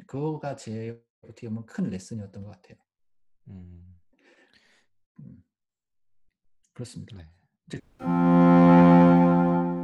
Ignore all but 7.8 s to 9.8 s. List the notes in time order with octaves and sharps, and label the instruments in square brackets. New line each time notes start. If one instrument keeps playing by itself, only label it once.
[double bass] F3 C4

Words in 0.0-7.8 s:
그거가 제 어떻게 보면 큰 레슨이었던 것 같아요. 음, 음. 그렇습니다. 네. 이제